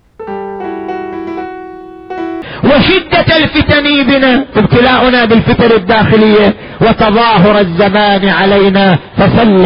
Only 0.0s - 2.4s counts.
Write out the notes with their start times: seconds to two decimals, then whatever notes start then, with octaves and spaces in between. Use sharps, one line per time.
0.19 A4
0.27 G3 G4
0.60 F#4
0.64 E4
0.88 F#4
1.13 E4
1.27 E4
1.37 F#4
2.10 F#4
2.18 E4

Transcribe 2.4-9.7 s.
وشدة الفتن بنا ابتلاؤنا بالفتن الداخلية وتظاهر الزمان علينا فصل